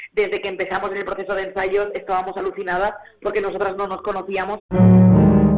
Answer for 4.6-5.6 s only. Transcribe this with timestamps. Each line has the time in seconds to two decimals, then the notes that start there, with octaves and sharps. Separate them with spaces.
4.73 A2 F#3
5.11 D2 D#3 G3 G#3